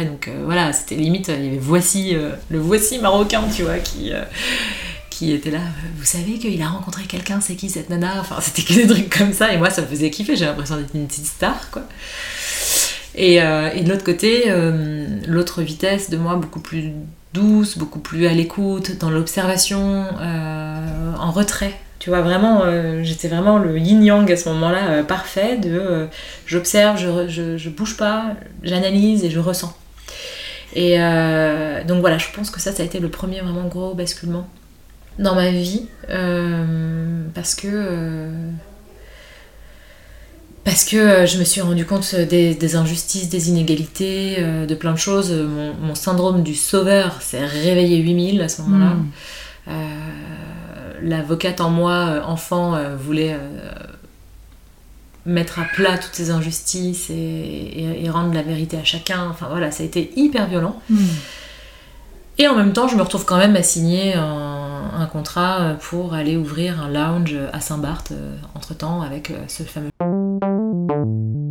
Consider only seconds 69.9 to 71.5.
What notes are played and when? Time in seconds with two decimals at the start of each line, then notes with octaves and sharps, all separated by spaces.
70.00 F3
70.12 G3
70.42 G3
70.59 A3
70.73 F3
70.89 D3
71.04 A2
71.35 D3